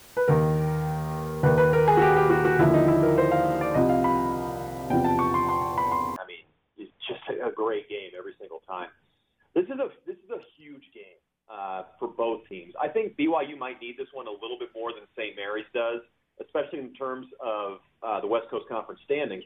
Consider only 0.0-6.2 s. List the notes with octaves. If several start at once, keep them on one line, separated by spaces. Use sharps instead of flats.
B4
D#2 D#3 A#4
D#2 D#3 B4
B4
A#4
G#4
F#4
G4
G4
F#4
F#4
D#2 D3 F3 E4
D#4
E4
A#4
C5
F5
D5
C2 C3 F3 D#5
F5
B5
E2 C3 F3 G5
A5
C#6
C6
C6
B5
C6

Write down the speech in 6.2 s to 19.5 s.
I mean, it's just a great game every single time. This is a this is a huge game uh, for both teams. I think BYU might need this one a little bit more than St. Mary's does, especially in terms of uh, the West Coast Conference standings.